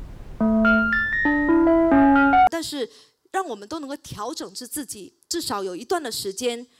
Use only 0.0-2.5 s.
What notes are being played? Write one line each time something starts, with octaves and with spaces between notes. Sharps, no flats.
A3
F6
A6
A#6
D4
E4
E5
C#4
F6
F#5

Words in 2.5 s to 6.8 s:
但是，让我们都能够调整至自己，至少有一段的时间。